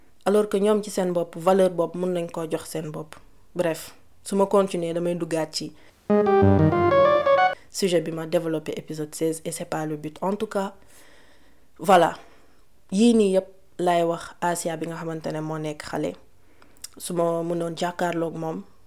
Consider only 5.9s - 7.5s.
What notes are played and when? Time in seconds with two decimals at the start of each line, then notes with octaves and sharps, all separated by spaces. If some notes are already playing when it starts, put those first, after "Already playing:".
6.10 G#3
6.26 G4
6.42 G2
6.59 D#3
6.72 F4
6.91 C#5
7.05 D5
7.26 C#5
7.38 F#5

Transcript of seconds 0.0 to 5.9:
alors que ñoom ci seen bopp valeur bopp mën nañ koo jox seen bopp. Bref su ma continuer damay duggaat ci